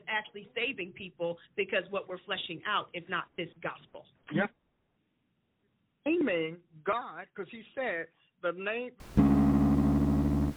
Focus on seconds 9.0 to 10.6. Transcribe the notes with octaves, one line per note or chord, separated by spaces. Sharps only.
D2 G#3 C#4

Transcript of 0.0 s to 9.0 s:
actually saving people because what we're fleshing out is not this gospel. Yeah. Amen. God, because he said, the name,